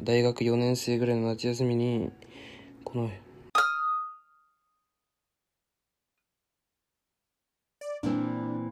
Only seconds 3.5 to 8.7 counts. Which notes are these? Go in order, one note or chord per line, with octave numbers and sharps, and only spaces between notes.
D#6 F6
D5
A#2 E3 C4 D4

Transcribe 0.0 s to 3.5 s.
大学4年生ぐらいの夏休みに この